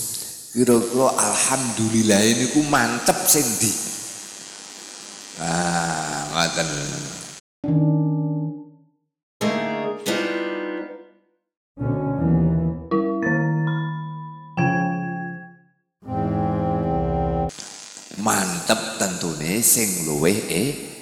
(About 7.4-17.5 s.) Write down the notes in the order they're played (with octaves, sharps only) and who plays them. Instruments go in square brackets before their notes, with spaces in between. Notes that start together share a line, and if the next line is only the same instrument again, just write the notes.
[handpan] D#3 C#4 D4
[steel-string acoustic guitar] D3 A3 A#3 D#4 G#4 A#4
G3 B3 D4 D#4 F4
[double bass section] D2 B2 D3 C#4
D#2 E3 B3
[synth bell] G3 E4
[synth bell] D#3 A6 [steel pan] A#3
[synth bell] B5
[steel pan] C#3 F3 [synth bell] G5 G#6
[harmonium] E2 C4 [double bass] G#2
[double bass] C2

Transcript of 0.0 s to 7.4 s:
kira-kira alhamdulillah niku mantep sing di ah ngoten